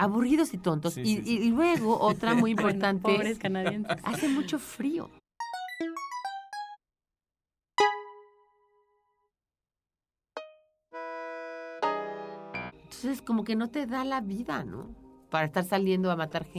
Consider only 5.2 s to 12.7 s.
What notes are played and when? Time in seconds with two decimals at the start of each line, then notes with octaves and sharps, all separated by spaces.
5.40 A#5
5.53 F#5
5.68 B6
5.80 E4
5.96 C#6
6.11 B5
6.25 G5
6.53 G#5
7.78 G#4 B5
10.37 D#5
10.93 E4 B4
11.82 E3 G3 D4 G#4 C#5 D#5 A#5 D#6
12.54 B1 D7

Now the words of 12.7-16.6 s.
Entonces, como que no te da la vida, ¿no? Para estar saliendo a matar gente.